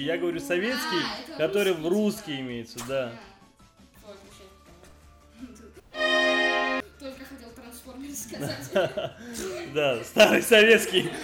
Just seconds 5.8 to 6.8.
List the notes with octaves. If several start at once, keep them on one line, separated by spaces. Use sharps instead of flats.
C4 F4 G#4 D#5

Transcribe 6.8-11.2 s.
Только хотел трансформер сказать. Да, старый советский.